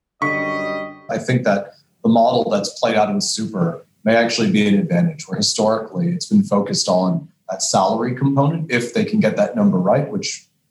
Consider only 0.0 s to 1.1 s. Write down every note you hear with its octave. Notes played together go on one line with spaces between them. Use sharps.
F#2 D3 G3 D#5 C#6 B6